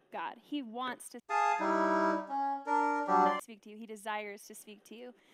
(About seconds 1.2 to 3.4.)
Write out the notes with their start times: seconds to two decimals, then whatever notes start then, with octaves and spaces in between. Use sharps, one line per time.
1.30 G#4 F5 A5 D#6
1.60 G3 D#4 E4
2.29 C#4
2.66 D4 A#4
3.07 F#3 G3 D4 G4
3.25 D5 C6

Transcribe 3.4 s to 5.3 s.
speak to you. He desires to speak to you.